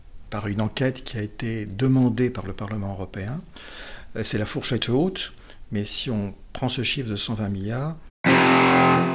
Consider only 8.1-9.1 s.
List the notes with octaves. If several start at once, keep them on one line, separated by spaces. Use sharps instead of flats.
F2 C3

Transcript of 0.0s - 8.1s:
par une enquête qui a été demandée par le Parlement européen. C'est la fourchette haute, mais si on prend ce chiffre de 120 milliards,